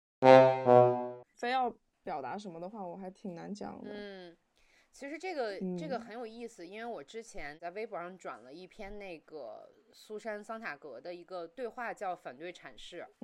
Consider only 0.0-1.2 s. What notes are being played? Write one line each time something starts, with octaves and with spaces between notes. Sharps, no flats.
C3
B2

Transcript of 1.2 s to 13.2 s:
非要表达什么的话，我还挺难讲的。嗯，其实这个这个很有意思，因为我之前在微博上转了一篇那个苏珊桑塔格的一个对话，叫《反对阐释》，